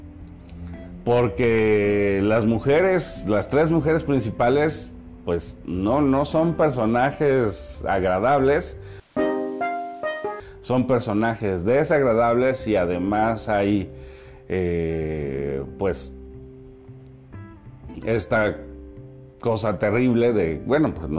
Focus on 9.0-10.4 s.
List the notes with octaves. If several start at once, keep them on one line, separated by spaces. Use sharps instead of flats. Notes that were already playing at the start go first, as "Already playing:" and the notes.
C4 D#4 G4 D#5
F5
D#5
G#4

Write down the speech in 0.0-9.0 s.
porque las mujeres, las tres mujeres principales, pues no, no son personajes agradables,